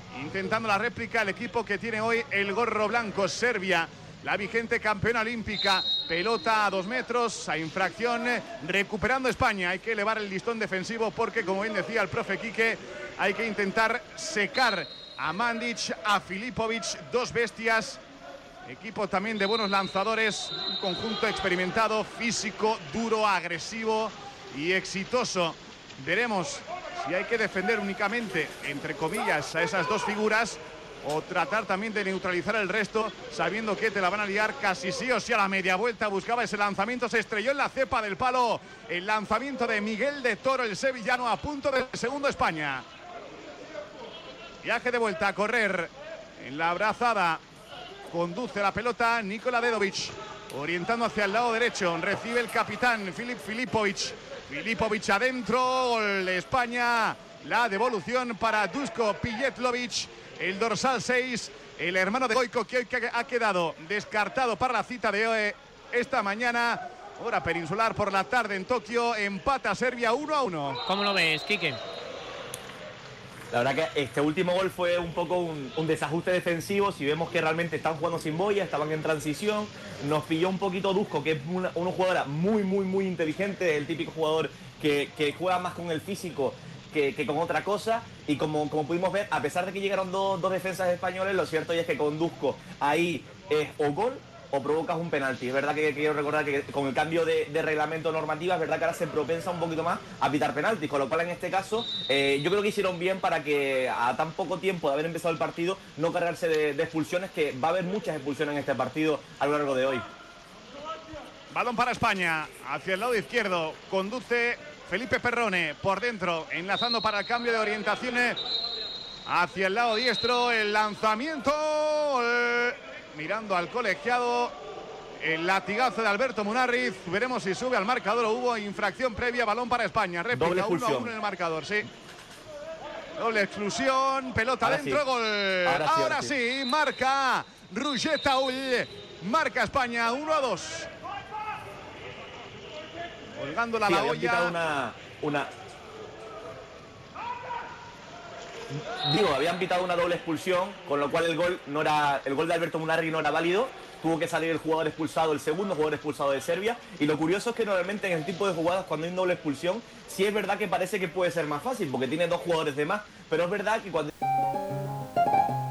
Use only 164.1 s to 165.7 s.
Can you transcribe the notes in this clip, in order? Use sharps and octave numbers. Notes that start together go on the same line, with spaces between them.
C#3 G5
C#4
A#5
G3 G#5
C#3
G#2
C4
F3 F5
G#5
G#2 G5
G#5
C3 G#5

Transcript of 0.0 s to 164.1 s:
...intentando la réplica el equipo que tiene hoy el gorro blanco Serbia la vigente campeona olímpica. Pelota a dos metros, a infracción, recuperando España. Hay que elevar el listón defensivo porque, como bien decía el profe Quique, hay que intentar secar a Mandic, a Filipovic, dos bestias. Equipo también de buenos lanzadores, un conjunto experimentado, físico, duro, agresivo y exitoso. Veremos si hay que defender únicamente, entre comillas, a esas dos figuras o tratar también de neutralizar el resto, sabiendo que te la van a liar casi sí o sí a la media vuelta. Buscaba ese lanzamiento, se estrelló en la cepa del palo. El lanzamiento de Miguel de Toro, el sevillano, a punto del segundo España. Viaje de vuelta a correr en la abrazada. Conduce la pelota Nikola Dedovic, orientando hacia el lado derecho. Recibe el capitán Filip Filipovic. Filipovic adentro, gol de España. La devolución para Dusko Pijetlovic el dorsal 6, el hermano de Goico que hoy ha quedado descartado para la cita de hoy, esta mañana. Hora peninsular por la tarde en Tokio, empata Serbia 1 a 1. ¿Cómo lo ves, Quique? La verdad que este último gol fue un poco un, desajuste defensivo. Si vemos que realmente están jugando sin boya, estaban en transición, nos pilló un poquito Dusko, que es una, jugadora muy, muy, muy inteligente, el típico jugador que, que juega más con el físico que, con otra cosa. Y como, como pudimos ver, a pesar de que llegaron dos, defensas españoles, lo cierto es que conduzco ahí es o gol o provocas un penalti. Es verdad que, quiero recordar que con el cambio de, reglamento normativa, es verdad que ahora se propensa un poquito más a pitar penaltis, con lo cual en este caso eh, yo creo que hicieron bien para que a tan poco tiempo de haber empezado el partido no cargarse de, de expulsiones, que va a haber muchas expulsiones en este partido a lo largo de hoy. Balón para España, hacia el lado izquierdo, conduce Felipe Perrone por dentro, enlazando para el cambio de orientaciones hacia el lado diestro. El lanzamiento, eh, mirando al colegiado. El latigazo de Alberto Munarriz. Veremos si sube al marcador o hubo infracción previa. Balón para España. Réplica 1 a 1 en el marcador, sí. Doble exclusión. Pelota dentro. Gol. Ahora, sí, marca Rugeta Marca España 1 a 2 colgándola la olla. Una, una... Digo, habían pitado una doble expulsión, con lo cual el gol no era el gol de Alberto Munarri no era válido. Tuvo que salir el jugador expulsado, el segundo jugador expulsado de Serbia. Y lo curioso es que normalmente en el tipo de jugadas, cuando hay doble expulsión, sí es verdad que parece que puede ser más fácil, porque tiene dos jugadores de más. Pero es verdad que cuando